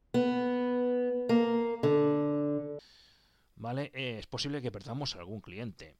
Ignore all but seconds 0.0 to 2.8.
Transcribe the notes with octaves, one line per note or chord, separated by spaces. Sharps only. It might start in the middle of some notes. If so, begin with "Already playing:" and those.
B3
A#3
D3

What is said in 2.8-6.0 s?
¿Vale? es posible que perdamos algún cliente.